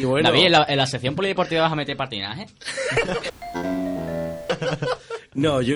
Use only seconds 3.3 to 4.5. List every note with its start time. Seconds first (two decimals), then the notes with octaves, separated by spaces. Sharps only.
3.42 F5
3.54 F2
3.63 F#2 E5
3.86 D#5
3.96 E2
4.08 D5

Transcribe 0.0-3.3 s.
bueno, David, en la, en la sección polideportiva vas a meter patinaje.